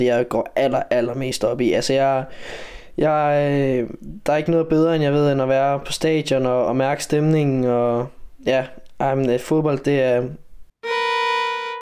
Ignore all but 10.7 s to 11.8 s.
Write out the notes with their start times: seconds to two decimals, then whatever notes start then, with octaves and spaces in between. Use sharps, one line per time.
10.85 A#4 B4